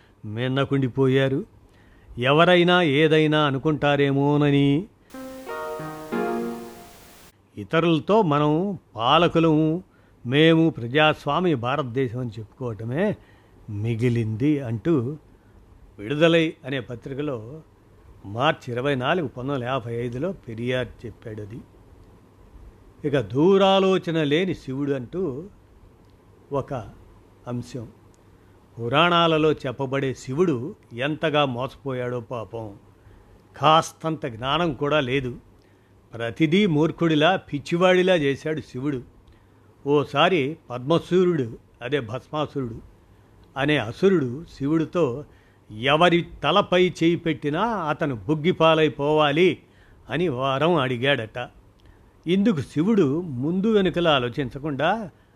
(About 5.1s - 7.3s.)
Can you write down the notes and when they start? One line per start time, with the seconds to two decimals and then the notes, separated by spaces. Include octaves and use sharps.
5.14 C4
5.46 F#4 A#4 D#5
5.79 D#3
6.12 F#3 A#3 F4 G#4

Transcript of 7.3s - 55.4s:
ఇతరులతో మనం పాలకులము మేము ప్రజాస్వామ్య భారతదేశం అని చెప్పుకోవటమే మిగిలింది అంటూ విడుదలై అనే పత్రికలో మార్చి ఇరవై నాలుగు పంతొమ్మిది వందల యాభై ఐదులో పెరియార్ చెప్పాడు అది. ఇక దూరాలోచన లేని శివుడు అంటూ ఒక అంశం. పురాణాలలో చెప్పబడే శివుడు ఎంతగా మోసపోయాడో పాపం. కాస్తంత జ్ఞానం కూడా లేదు. ప్రతిదీ మూర్ఖుడిలా పిచ్చివాడిలా చేశాడు శివుడు. ఓసారి పద్మసూర్యుడు అదే భస్మాసురుడు అనే అసురుడు శివుడితో ఎవరి తలపై చేయి పెట్టినా అతను బుగ్గిపాలైపోవాలి అని వారం అడిగాడట. ఇందుకు శివుడు ముందు వెనుకల ఆలోచించకుండా